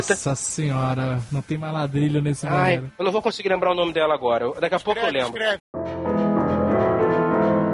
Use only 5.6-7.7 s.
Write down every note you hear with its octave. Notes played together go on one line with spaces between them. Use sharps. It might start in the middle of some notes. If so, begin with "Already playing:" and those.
F2 C3 F3 A3 E4
E3 G#3 B3
F1 F2 D3 G#3
B1 A2 F3 A3 E4
E3 B3 F4 A4
G#1 G#2 E3 A3 C4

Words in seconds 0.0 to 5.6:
Nossa senhora, não tem mais ladrilho nesse Ai, eu não vou conseguir lembrar o nome dela agora. Eu- Daqui a pouco eu lembro.